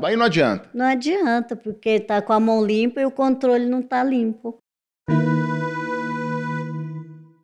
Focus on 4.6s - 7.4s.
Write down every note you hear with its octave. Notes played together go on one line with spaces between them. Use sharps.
D#3 A#3 E4 B4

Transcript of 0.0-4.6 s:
Aí não adianta. Não adianta, porque tá com a mão limpa e o controle não tá limpo.